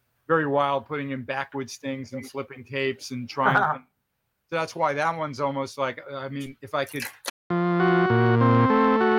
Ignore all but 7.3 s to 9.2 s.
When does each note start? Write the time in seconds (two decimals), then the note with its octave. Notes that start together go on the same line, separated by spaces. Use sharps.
7.50 F3
7.80 F#4
8.10 A#2
8.41 C4
8.70 A3
9.00 F#4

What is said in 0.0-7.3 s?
very wild putting in backwards things and flipping tapes and trying so that's why that one's almost like I mean if I could